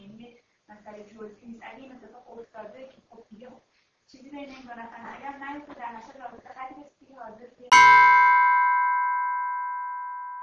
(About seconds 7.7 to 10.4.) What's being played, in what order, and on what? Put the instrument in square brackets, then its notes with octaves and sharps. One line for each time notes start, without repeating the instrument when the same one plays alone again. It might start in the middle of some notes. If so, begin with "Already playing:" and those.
[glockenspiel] B5 C6 E6 G6 C7 C#7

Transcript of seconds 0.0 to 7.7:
یعنی مسئله جزئی نیست. اگه این اتفاق افتاده که خب دیگه چیزی بین این دو نفر. اگر در رابطه خیلی دیگه حاضر